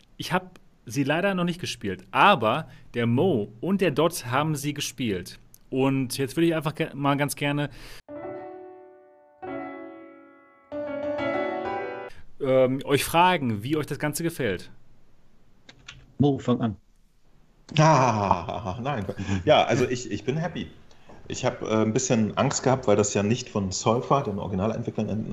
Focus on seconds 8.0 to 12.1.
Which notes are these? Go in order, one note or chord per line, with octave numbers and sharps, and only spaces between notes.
D4
E4
D4 F#4
F#4
C#4 E4
D4
C#4
D4
C#4 E4
D4 F#4
G4 B4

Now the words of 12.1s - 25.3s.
ähm, euch fragen, wie euch das Ganze gefällt. Mo, fang an. Ah, nein. Ja, also ich, ich bin happy. Ich habe äh, ein bisschen Angst gehabt, weil das ja nicht von Solfa, den Originalentwicklern,